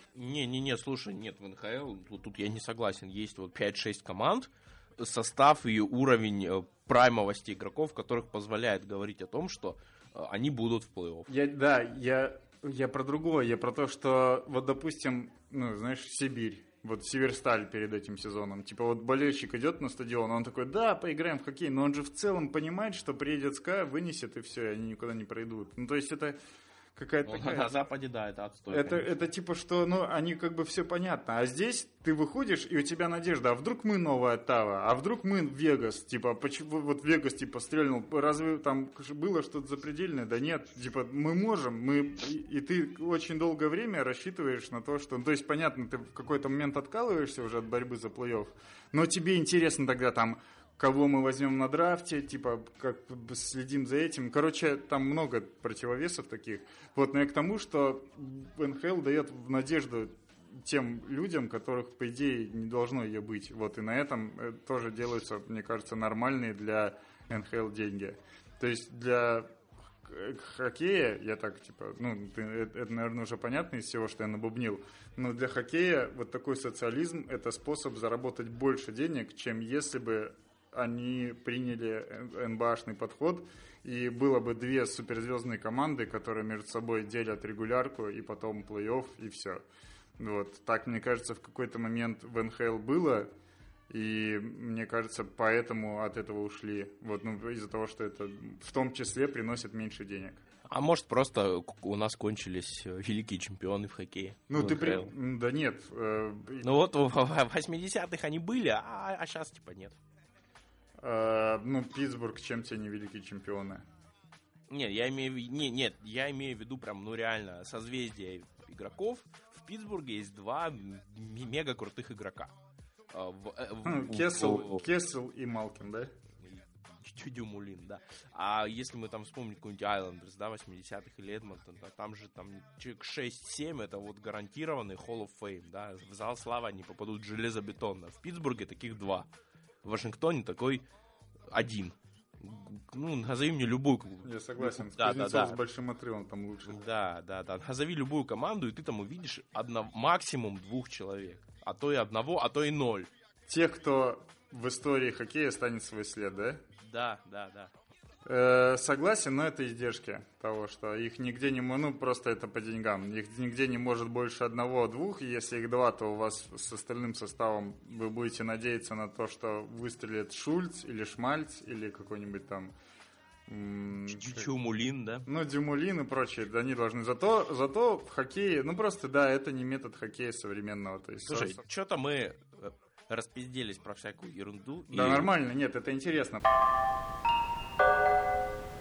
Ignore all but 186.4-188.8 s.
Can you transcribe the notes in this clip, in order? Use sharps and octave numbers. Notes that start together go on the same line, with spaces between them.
E5 G5 C6 D6 A6
D6
A#5 F7
G#4 C5 D5 F#5 D6 F#6
F#5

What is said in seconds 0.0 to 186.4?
Не-не-не, слушай, нет, в НХЛ, тут, тут я не согласен, есть вот 5-6 команд, состав и уровень э, праймовости игроков, которых позволяет говорить о том, что э, они будут в плей-офф. Я, да, я, я про другое, я про то, что вот, допустим, ну, знаешь, Сибирь, вот Северсталь перед этим сезоном, типа вот болельщик идет на стадион, он такой, да, поиграем в хоккей, но он же в целом понимает, что приедет СКА, вынесет и все, и они никуда не пройдут. Ну, то есть это какая-то Ну, такая... на Западе, да, это отстой. Это, конечно. это типа что, ну, они как бы все понятно. А здесь ты выходишь, и у тебя надежда, а вдруг мы новая Оттава, а вдруг мы Вегас, типа, почему вот Вегас, типа, стрельнул, разве там было что-то запредельное? Да нет, типа, мы можем, мы, и, и ты очень долгое время рассчитываешь на то, что, ну, то есть, понятно, ты в какой-то момент откалываешься уже от борьбы за плей-офф, но тебе интересно тогда там, кого мы возьмем на драфте, типа, как следим за этим. Короче, там много противовесов таких. Вот, но я к тому, что НХЛ дает в надежду тем людям, которых, по идее, не должно ее быть. Вот, и на этом э, тоже делаются, мне кажется, нормальные для НХЛ деньги. То есть для хоккея, я так, типа, ну, это, это, наверное, уже понятно из всего, что я набубнил, но для хоккея вот такой социализм– это способ заработать больше денег, чем если бы они приняли НБАшный подход, и было бы две суперзвездные команды, которые между собой делят регулярку, и потом плей-офф, и все. Вот. Так, мне кажется, в какой-то момент в НХЛ было, и мне кажется, поэтому от этого ушли. Вот, ну, из-за того, что это в том числе приносит меньше денег. А может просто у нас кончились э, великие чемпионы в хоккее? Ну, в ты при... Да нет. э, Ну вот в в 80-х они были, а, сейчас типа нет. Э, ну, Питтсбург, чем те не великие чемпионы? Не, я имею в виду, не, нет, я имею в виду прям, ну реально, созвездие игроков. В Питтсбурге есть два мега крутых игрока. А, в- э, в- Хм, в- Кессел и Малкин, да? Чудюмулин, да. А если мы там вспомним какой-нибудь Айлендерс, да, 80-х или Эдмонтон, да, там же там человек 6-7, это вот гарантированный Hall of Fame, да, в зал славы они попадут железобетонно. В Питтсбурге таких два. В Вашингтоне такой один. Ну, назови мне любую. Я согласен. Да, да, да. с большим отрывом там лучше. Да, да, да. Назови любую команду, и ты там увидишь одно, максимум двух человек. А то и одного, а то и ноль. Тех, кто в истории хоккея станет свой след, да? Да, да, да. Э, согласен, но это издержки того, что их нигде не... Ну, просто это по деньгам. Их нигде не может больше одного-двух. Если их два, то у вас с остальным составом вы будете надеяться на то, что выстрелит Шульц или Шмальц или какой-нибудь там... Дюмулин, да? Ну, Дюмулин и прочие, да, они должны. Зато, зато в хоккее, ну просто, да, это не метод хоккея современного. То есть, Слушай, что-то мы э, распизделись про всякую ерунду. Да, и... нормально, нет, это интересно.